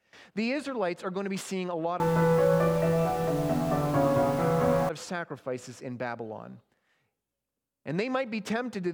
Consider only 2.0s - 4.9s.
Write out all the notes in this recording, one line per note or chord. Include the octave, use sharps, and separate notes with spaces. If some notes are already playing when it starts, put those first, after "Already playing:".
Already playing: E3 A5
E3 B4
E3 C#5
E3 D5
E3 E5
E3 F#5
D3 E5
E2 E5
D3 D5
C#3 C#5
C#3
E3
E2 C#5